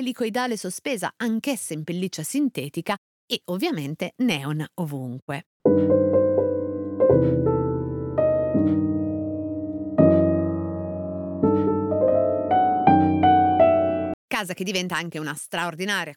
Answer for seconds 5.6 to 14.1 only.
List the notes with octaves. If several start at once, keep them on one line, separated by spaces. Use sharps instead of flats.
G2 D#3 B4
C5
C5
B4
C5
E2 C3 D#3 B4
A4
D#5
G2 D#3
F#2 E3 D#5
G2 D#3 A4
A4
D#5
C5
D#5
E5
F#5
F#2 D#3 G5
F#5
E5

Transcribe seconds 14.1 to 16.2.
Casa che diventa anche una straordinaria